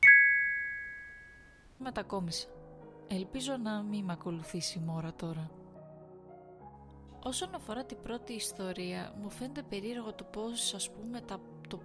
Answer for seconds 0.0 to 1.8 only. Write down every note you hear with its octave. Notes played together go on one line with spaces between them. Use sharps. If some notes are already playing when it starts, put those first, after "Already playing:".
G#6 B6 C#7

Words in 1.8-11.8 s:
μετακόμισα. Ελπίζω να μην με ακολουθήσει η μόρα τώρα. Όσον αφορά την πρώτη ιστορία, μου φαίνεται περίεργο το πώς ας πούμε τα, το